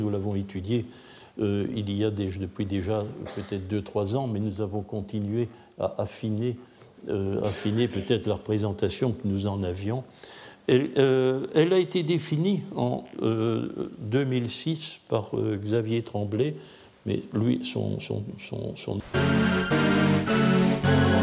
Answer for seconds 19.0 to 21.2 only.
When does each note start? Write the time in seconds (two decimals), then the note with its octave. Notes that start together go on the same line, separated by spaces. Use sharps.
19.14 F2 C#3 F#3 A3 F6 G6
19.42 F6 G6
19.70 G2 D3 G3 A#3 D#4
20.26 C#3 F#3 A3 E6 F#6
20.83 F#2 C#3 F#3 A3 C4 F#6 G#6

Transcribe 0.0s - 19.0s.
nous l'avons étudiée euh, il y a depuis déjà peut-être 2-3 ans, mais nous avons continué à affiner, euh, affiner peut-être la représentation que nous en avions. Elle, elle, a été définie en 2006 par Xavier Tremblay, mais lui, son,